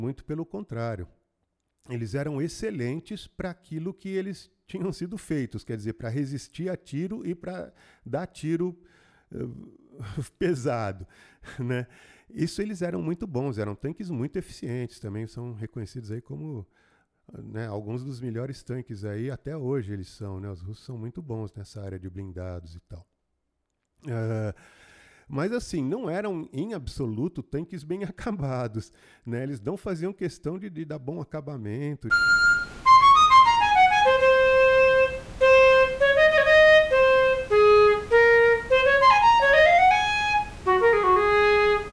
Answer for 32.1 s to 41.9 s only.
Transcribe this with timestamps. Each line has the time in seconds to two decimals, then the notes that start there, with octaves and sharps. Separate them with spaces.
32.11 F6
32.86 C6
33.01 C#6
33.15 D#6
33.30 C6
33.45 A#5
33.60 G#5
33.75 F#5
33.90 G#5
34.05 C5
34.20 C5
35.41 C5
36.00 C#5
36.16 D#5
36.31 D#5
36.38 C#5
36.45 D#5
36.91 C5
37.50 G#4
38.11 A#4
38.70 C5
38.85 C#5
39.01 C6
39.11 G#5
39.21 A#5
39.41 C#5
39.53 D#5
39.66 F5
39.78 F#5
39.91 G#5
40.66 F#4
40.81 A#4
40.93 G#4
41.04 F#4
41.16 G#4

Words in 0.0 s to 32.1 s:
muito pelo contrário. Eles eram excelentes para aquilo que eles tinham sido feitos, quer dizer, para resistir a tiro e para dar tiro pesado, né? Isso eles eram muito bons, eram tanques muito eficientes, também são reconhecidos aí como né, alguns dos melhores tanques aí até hoje eles são, né? Os russos são muito bons nessa área de blindados e tal. Uh, mas assim, não eram em absoluto tanques bem acabados. Né? Eles não faziam questão de, de dar bom acabamento,